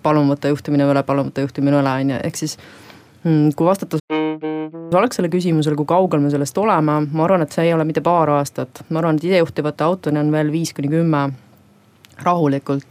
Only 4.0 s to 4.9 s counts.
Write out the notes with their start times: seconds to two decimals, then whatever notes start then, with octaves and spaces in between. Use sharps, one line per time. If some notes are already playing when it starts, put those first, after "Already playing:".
4.10 D#3
4.42 D#3
4.73 E3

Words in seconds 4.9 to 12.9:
su algsele küsimusele, kui kaugel me sellest oleme, ma arvan, et see ei ole mitte paar aastat, ma arvan, et isejuhtivate autoni on veel viis kuni kümme rahulikult